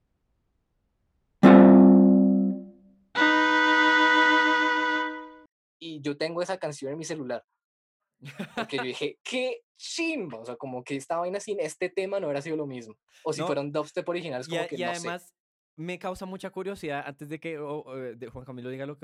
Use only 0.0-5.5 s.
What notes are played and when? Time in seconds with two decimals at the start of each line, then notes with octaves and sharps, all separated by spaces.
1.43 G3 C4 F4 F#5
3.16 D#4 B4